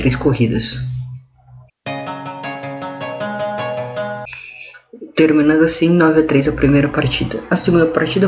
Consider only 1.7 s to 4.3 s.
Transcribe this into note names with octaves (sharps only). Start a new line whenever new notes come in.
C#3 D#5
F#3
F#3
C#3 C#5
C#3
F#3
B2 C#5
G#3
G#3
B2 C#5
B2
G#3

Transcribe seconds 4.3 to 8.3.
terminando assim 9 a 3 a primeira partida. A segunda partida